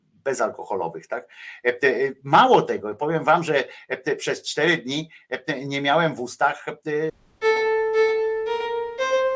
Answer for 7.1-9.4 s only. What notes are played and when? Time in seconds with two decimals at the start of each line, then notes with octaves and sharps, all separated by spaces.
7.42 A4
7.94 A4
8.46 A#4
8.99 C5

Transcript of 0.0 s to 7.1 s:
bezalkoholowych, tak? E, e, mało tego, powiem wam, że e, przez cztery dni nie miałem w ustach,